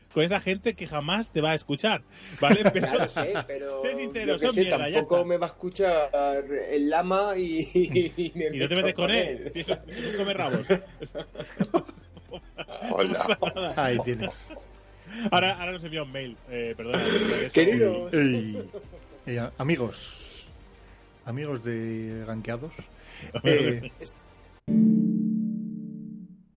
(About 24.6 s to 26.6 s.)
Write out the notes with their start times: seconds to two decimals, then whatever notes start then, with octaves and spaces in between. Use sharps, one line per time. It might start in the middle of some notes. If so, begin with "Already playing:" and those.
24.68 D#3 F3 F#3 A3 D4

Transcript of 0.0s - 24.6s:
con esa gente que jamás te va a escuchar, ¿vale? Pero, lo sé, pero sé sincero, son sé, mierda, tampoco me va a escuchar el lama y, y, me Y no te metes con él, si eso, eso es comer rabos. Hola. Ahí tienes. Ahora, ahora nos envía un mail, eh, perdona. Queridos. Ey. Eh, amigos. Amigos de ganqueados. Eh,